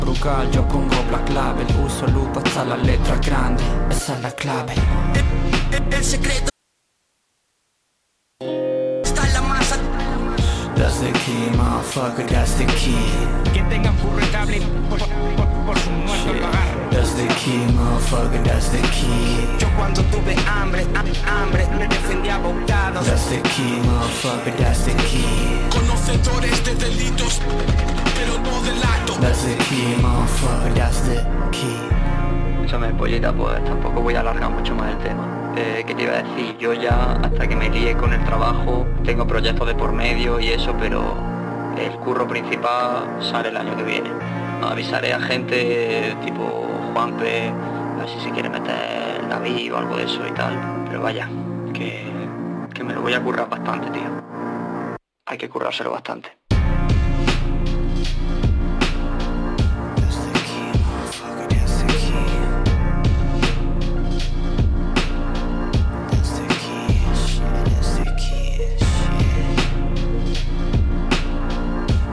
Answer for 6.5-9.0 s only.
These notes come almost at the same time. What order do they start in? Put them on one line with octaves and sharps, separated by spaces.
C3 F3 D#4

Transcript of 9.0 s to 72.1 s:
está en la masa. That's the key, motherfucker, that's the key Quien tenga curro cable por, por, por su muerto lo agarra. That's the key, motherfucker, that's the key Yo cuando tuve hambre, ha- hambre, me defendía a bocados. That's the key, motherfucker, that's the key Conocedores de delitos, pero no del acto. That's the key, motherfucker, that's the key Escúchame, pollita, pues tampoco voy a alargar mucho más el tema. Eh, ¿Qué te iba a decir? Yo ya, hasta que me guíe con el trabajo, tengo proyectos de por medio y eso, pero el curro principal sale el año que viene. Avisaré a gente tipo Juanpe, a ver si se quiere meter David o algo de eso y tal. Pero vaya, que, que me lo voy a currar bastante, tío. Hay que currárselo bastante.